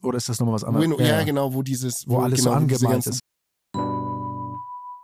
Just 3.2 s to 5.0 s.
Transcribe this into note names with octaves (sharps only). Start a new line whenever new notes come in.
G2 B2 D4 B5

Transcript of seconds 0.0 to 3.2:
Oder ist das nochmal was anderes? Win ja, genau, wo dieses, Wo alles so genau, wo diese angemalt ganzen ist.